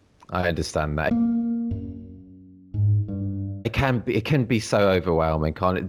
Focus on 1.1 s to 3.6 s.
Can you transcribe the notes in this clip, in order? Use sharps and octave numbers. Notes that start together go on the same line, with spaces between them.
A#3
F#2
G#2
G2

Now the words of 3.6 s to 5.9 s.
It can be it can be so overwhelming, can't it?